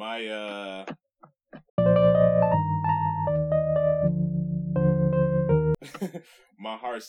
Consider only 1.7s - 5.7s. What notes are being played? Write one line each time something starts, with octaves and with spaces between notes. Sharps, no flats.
C2 A#2 F3 D5
C5
D5
D#5
A5
G2 D#3 A#5
A5
A#5
D#2 D#3 D5
D#5
D5
D2 D3 F3
D#2 D3 F3 C5
C5
D#2 D#3 A#4